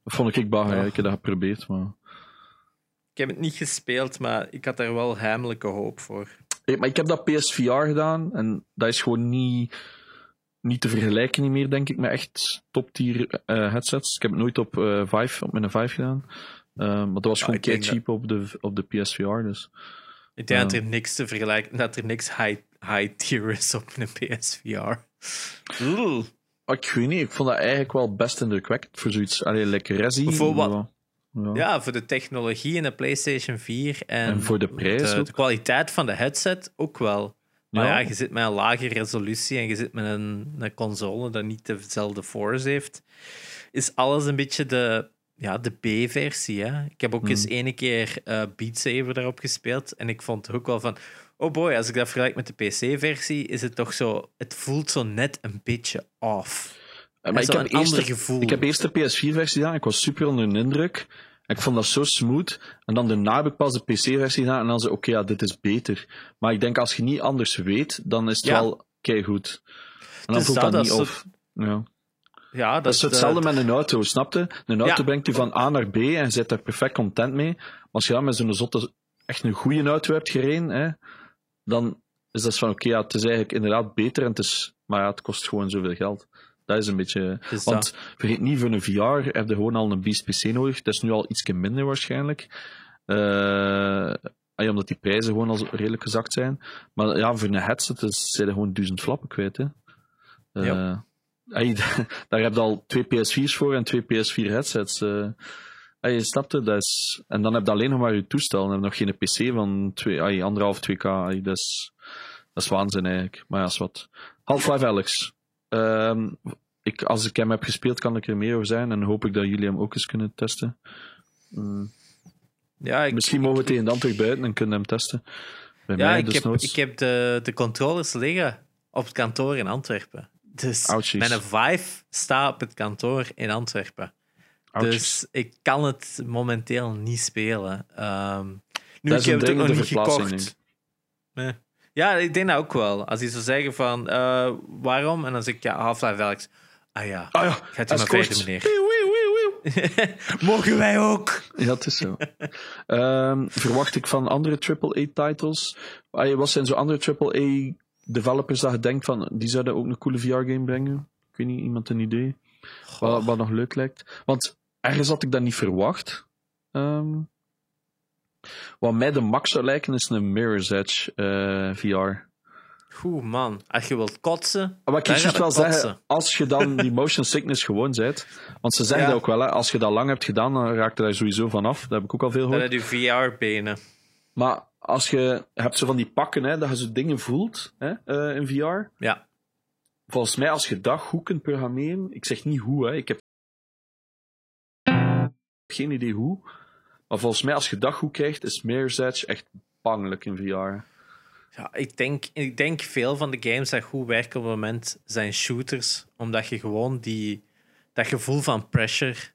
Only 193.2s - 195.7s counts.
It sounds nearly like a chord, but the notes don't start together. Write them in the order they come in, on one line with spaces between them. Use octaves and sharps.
C4 F3 B2 D3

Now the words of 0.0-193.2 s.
Dat vond ik bagger. Ja. Ik heb dat geprobeerd, maar... Ik heb het niet gespeeld, maar ik had er wel heimelijke hoop voor. Hey, maar ik heb dat PSVR gedaan en dat is gewoon niet, niet te vergelijken niet meer, denk ik, met echt top-tier eh, headsets. Ik heb het nooit op, eh Vive, op mijn Vive gedaan. Eh, maar dat was gewoon kei cheap op de, op de PSVR, dus... Ik denk dat er niks te vergelijken, dat er niks high, high tier is op een PSVR. Oeh. Ah, ik weet niet, ik vond dat eigenlijk wel best indrukwekkend voor zoiets. Allee, lekker Resi. Voor wat- Ja. Ja, voor de technologie in de PlayStation 4 en, En voor de prijs de, ook. de kwaliteit van de headset ook wel. Maar ja. Ja. je zit met een lage resolutie en je zit met een, een console dat niet dezelfde force heeft. Is alles een beetje de, ja, de B-versie. Ik heb ook Hmm. eens ene keer eh Beat Saber daarop gespeeld en ik vond ook wel van... Oh boy, als ik dat vergelijk met de PC-versie, is het toch zo... Het voelt zo net een beetje off. Eh, Maar ik, heb een eerst, gevoel. ik heb eerst de PS4-versie gedaan. Ik was super onder de indruk. Ik vond dat zo smooth. En dan daarna heb ik pas de PC-versie gedaan. En dan zei oké, ja, dit is beter. Maar ik denk, als je niet anders weet, dan is het Ja. wel keigoed. En dan Dus voelt dat- dat, niet is of. Ja. Ja, dat, Dat is de- hetzelfde met een auto, snapte? Een auto Ja. brengt u van A naar B en je zit daar perfect content mee. Maar als je dan met zo'n zotte, echt een goede auto hebt gereden, hè, dan is dat van oké, ja, het is eigenlijk inderdaad beter, en het is, maar ja, het kost gewoon zoveel geld. Dat is een beetje... Want vergeet niet, voor een VR heb je gewoon al een beast PC nodig. Dat is nu al iets minder waarschijnlijk. Eh, ja, omdat die prijzen gewoon al redelijk gezakt zijn. Maar ja, voor een headset zijn er gewoon duizend flappen kwijt. Hè. Eh, Ja. Ah, daar heb je al twee PS4's voor en twee PS4 headsets. eh. Ah, je snapt het, dat is... En dan heb je alleen nog maar je toestel. Dan heb je nog geen PC van twee, ah, anderhalf, 2K. Ah, dat, is, dat is waanzin eigenlijk. Maar ja, is wat. Half-Life Alex. Ehm, ik, als ik hem heb gespeeld, kan ik er meer over zijn. En hoop ik dat jullie hem ook eens kunnen testen. Mm, ja, ik, Misschien mogen we tegen dan terug buiten en kunnen hem testen. Bij Ja, mij ik dus heb, noods. ik heb de, de controllers liggen op het kantoor in Antwerpen. Dus Ouchies. mijn Vive staat op het kantoor in Antwerpen. Ouchies. Dus ik kan het momenteel niet spelen. Ehm, nu, Dat ik heb het ook nog niet gekocht. Nee. Ja, ik denk dat ook wel. Als die zou zeggen van, eh, waarom? En dan zeg ik, ja, Half-Life Alex. Ah ja, Ah ja, gaat u maar verder, meneer. Mogen wij ook? Ja, het is zo. Ehm, verwacht ik van andere AAA-titles? Wat zijn zo andere AAA-developers dat je denkt van, die zouden ook een coole VR-game brengen? Ik weet niet, iemand een idee? Wat, wat nog leuk lijkt? Want ergens had ik dat niet verwacht. Ehm, wat mij de max zou lijken is een Mirror's Edge VR. Oeh, man. Als je wilt kotsen, Maar ik dan juist wel zeggen, als je dan die motion sickness gewoon bent, want ze zeggen Ja. dat ook wel, hè, als je dat lang hebt gedaan, dan raakt je daar sowieso van af. Dat heb ik ook al veel dan gehoord. heb je VR-benen. Maar als je hebt zo van die pakken, hè, dat je zo dingen voelt hè, eh, in VR. Ja. Volgens mij, als je dat goed kunt programmeren, ik zeg niet hoe, hè, ik heb